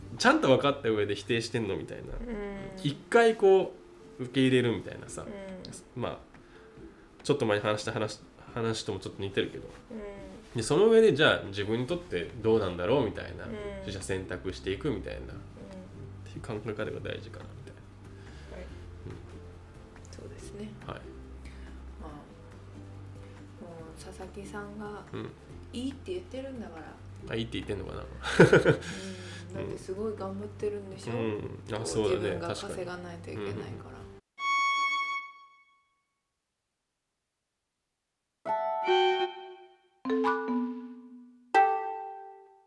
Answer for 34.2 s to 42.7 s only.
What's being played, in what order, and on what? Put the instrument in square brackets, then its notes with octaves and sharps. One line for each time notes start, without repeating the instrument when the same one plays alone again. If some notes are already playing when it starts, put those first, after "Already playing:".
[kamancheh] C#6
[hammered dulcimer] E5 F#5 A5
[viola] F#4 G5
[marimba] C4 A4
G#5 B5 C6 D6 F#6
B3
[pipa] G4 A4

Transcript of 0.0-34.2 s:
ちゃんと分かった上で否定してんのみたいな。うん。一回こう受け入れるみたいなさ、うん。まあちょっと前に話した話話ともちょっと似てるけど。うん。でその上でじゃあ自分にとってどうなんだろうみたいなうん。取捨選択していくみたいな。っうん。ていう考え方が大事かなみたいはい。そうですね。なはい。まあもう佐々木さんがうん。いいって言ってるんだから。あいいって言ってんのかな。うん。だってすごい頑張ってるんでしょ、うん。あこそうだね。自分が稼がないといけないから、